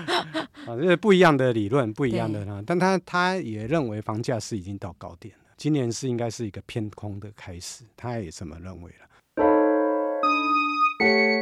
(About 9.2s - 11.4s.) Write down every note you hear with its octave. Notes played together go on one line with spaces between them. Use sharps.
D#4 A4 C5 C#5 F5 B5
D4 D#6
A3 G4 C#5 F#5 B6 C#7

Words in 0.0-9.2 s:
啊，这是不一样的理论，不一样的呢。但他他也认为房价是已经到高点。今年是应该是一个偏空的开始，他也这么认为了。